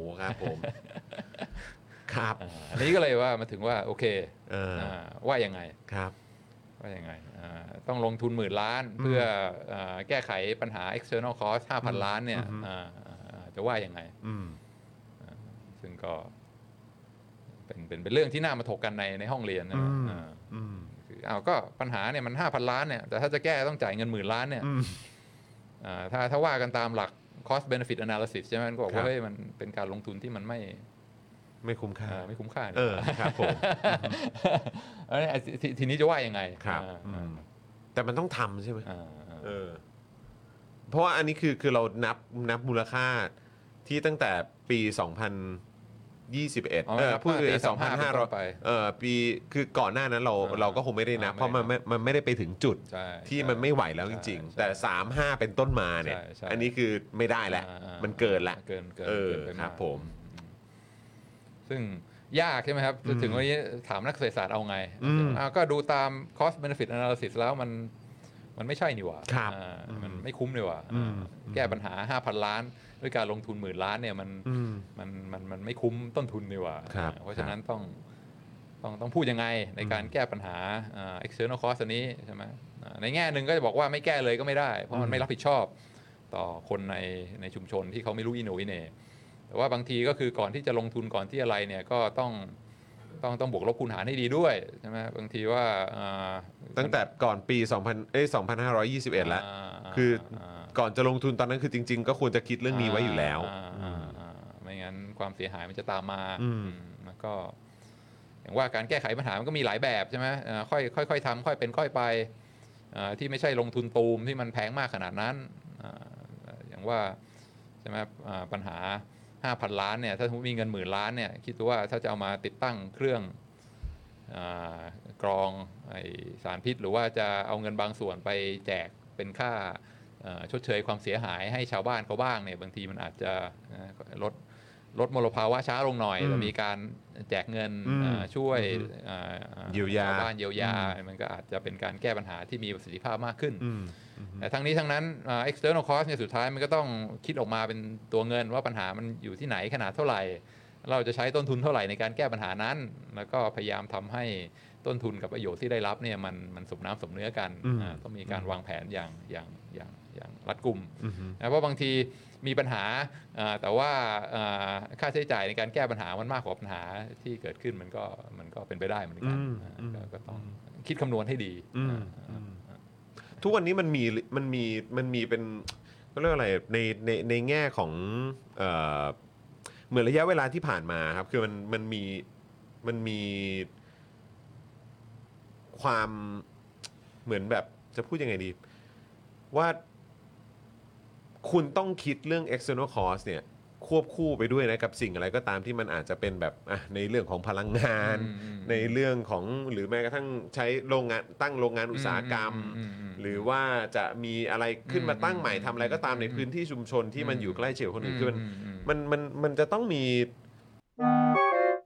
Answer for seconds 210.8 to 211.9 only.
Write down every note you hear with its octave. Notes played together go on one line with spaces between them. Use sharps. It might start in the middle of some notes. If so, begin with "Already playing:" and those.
D#3 B3
G4 C#5 C#6
F4 F#4 C5 D5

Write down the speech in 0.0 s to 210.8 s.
ครับผมครับ อ่าอันนี้ก็เลยว่ามาถึงว่าโอเคเอออ่าว่ายังไงครับว่ายังไงอ่าต้องลงทุนหมื่นล้าน เพื่ออาแก้ไข ปัญหา external cost 5,000 ล้านเนี่ยอืมอ่าอ่าจะว่ายังไงอืม ซึ่งก็ เป็นเป็นเป็นเรื่องที่น่ามาถกกันในในห้องเรียนนะอืมอ่าอืมคืออ้าวก็ปัญหาเนี่ยมัน 5,000 ล้านเนี่ยแต่ถ้าจะแก้ต้องจ่ายเงินหมื่นล้านเนี่ยอืม อ่าถ้าถ้าว่ากันตามหลัก cost benefit analysis ใช่ไหมมันก็บอกครัว่าบเฮ้ยมันเป็นการลงทุนที่มันไม่ ไม่คุ้มค่าอ่าไม่คุ้มค่านี่เออครับผมเออทีทีนี้จะว่ายังไงครับอ่าอืมแต่มันต้องทำใช่ไหมอ่าอ่าเออเพราะว่าอันนี้คือคือเรานับนับมูลค่าที่ตั้งแต่ ปี 2021 เออพูดถึงปี25 2,500เออปี คือก่อนหน้านั้นเราอ่าเราก็คงไม่ได้นับอ่าเพราะมันไม่มันไม่ได้ไปถึงจุดใช่ที่มันไม่ไหวแล้วจริงใช่ๆแต่ 3 5 เป็นต้นมาเนี่ยใช่ใช่อันนี้คือไม่ได้แล้วอ่าอ่ามันเกินละเกินเกินเออเกินไปมากครับผม ซึ่งยากใช่ไหมครับอืมถึงวันนี้ ถามนักเศรษฐศาสตร์เอาไงอืมอ่าก็ดูตาม cost benefit analysis แล้วมัน มันไม่ใช่นี่หว่าครับอ่ามันไม่คุ้มเลยว่ะอืม แก้ปัญหา 5,000 ล้าน ด้วยการลงทุนหมื่นล้านเนี่ยมันอืมมันมันมันไม่คุ้มต้นทุนนี่หว่าครับเพราะฉะนั้นต้องต้องต้องพูดยังไงในการแก้ปัญหา อ่า external cost อันนี้ใช่ไหม อ่าในแง่หนึ่งก็จะบอกว่าไม่แก้เลยก็ไม่ได้ เพราะมันไม่รับผิดชอบต่อคนในในชุมชนที่เขาไม่รู้อินโนอิเนแต่ว่าบางทีก็คือก่อนที่จะลงทุนก่อนที่อะไรเนี่ยก็ต้องต้องต้องบวกลบคูณหารให้ดีด้วยใช่ไหมบางทีว่าอ่า ตั้งแต่ก่อนปี 2000เอ้ย 2521 แล้วาคืออ่าก่อนจะลงทุนตอนนั้นคือจริง ๆ ก็ควรจะคิดเรื่องนี้ไว้อยู่แล้วาอ่าอ่า ไม่งั้นความเสียหายมันจะตามมาอืมอืมแล้วก็อย่างว่าการแก้ไขปัญหามันก็มีหลายแบบใช่ไหมเอ่อค่อยค่อยค่อยทำค่อยเป็นค่อยไปเอ่อที่ไม่ใช่ลงทุนตูมที่มันแพงมากขนาดนั้นอ่าอย่างว่าใช่ไหมอ่าปัญหา 5,000 ล้านเนี่ยถ้าสมมติมีเงินหมื่นล้านเนี่ยคิดดูว่าถ้าจะเอามาติดตั้งเครื่อง อกรองอสารพิษ หรือว่าจะเอาเงินบางส่วนไปแจกเป็นค่าชดเชยความเสียหายให้ชาวบ้านเขาบ้างเนี่ยบางทีมันอาจจะลดลดมลภาวะช้าลงหน่อยอืมแต่มีการแจกเงินอืมเอ่อช่วยอืมเอ่อเยียวยาชาวบ้านเยียวยามันก็อาจจะเป็นการแก้ปัญหาที่มีประสิทธิภาพมากขึ้นอืม แต่ทั้งนี้ทั้งนั้นอ่า external cost เนี่ยสุดท้ายมันก็ต้อง คิดออกมาเป็นตัวเงินว่าปัญหามันอยู่ที่ไหนขนาดเท่าไหร่เราจะใช้ต้นทุนเท่าไหร่ในการแก้ปัญหานั้นแล้วก็พยายามทำให้ต้นทุนกับประโยชน์ที่ได้รับเนี่ยมันมันสมน้ำสมเนื้อกันอืมอ่าต้องมีการวางแผนอย่างอย่างอย่าง อย่างรัดกุมอืมนะเพราะบางทีมีปัญหาอ่าแต่ว่าอ่าค่าใช้จ่ายในการแก้ปัญหามันมากกว่าปัญหาที่เกิดขึ้นมันก็มันก็เป็นไปได้เหมือนกันอืมอ่าอืมก็ก็ต้องคิดคำนวณให้ดีอืมอ่าอืมทุกวันนี้มันมีมันมีมันมีเป็นก็เรียกว่าอะไรในในในแง่ของเอ่อเหมือนระยะเวลาที่ผ่านมาครับ คือมันมันมีมันมีความเหมือนแบบจะพูดยังไงดีว่า คุณต้องคิดเรื่อง external cost เนี่ย ควบคู่ไปด้วยนะกับสิ่งอะไรก็ตามที่มันอาจจะเป็นแบบอะในเรื่องของพลังงานอืมอืมในเรื่องของหรือแม้กระทั่งใช้โรงงานตั้งโรงงานอุตสาหกรรมอืมอืมอืมหรือว่าจะมีอะไรขึ้นมาตั้งใหม่อืมทำอะไรก็ตามในพื้นที่ชุมชนที่มันอยู่ใกล้เฉียวคนอื่นคือมันอืมอืมมันมันมันจะต้องมี